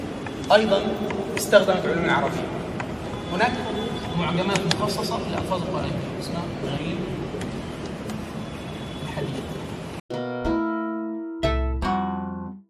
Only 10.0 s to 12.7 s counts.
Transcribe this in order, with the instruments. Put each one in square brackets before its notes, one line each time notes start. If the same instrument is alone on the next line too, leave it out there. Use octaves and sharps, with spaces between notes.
[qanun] B2 A#3
[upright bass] A3 [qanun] A#3 E4 A#4
[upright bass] C2 A2 [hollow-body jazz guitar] A4 E5
[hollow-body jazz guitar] F2 F#4 [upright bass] G3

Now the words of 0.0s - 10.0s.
أيضا استخدمت علوم العربية. هناك معجمات مخصصة لألفاظ القرآن اسمها غريب الحديث.